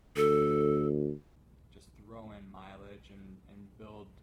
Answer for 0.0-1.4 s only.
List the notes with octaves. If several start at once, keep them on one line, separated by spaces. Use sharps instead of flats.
D2 A4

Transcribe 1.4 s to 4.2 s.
just throw in mileage and, and build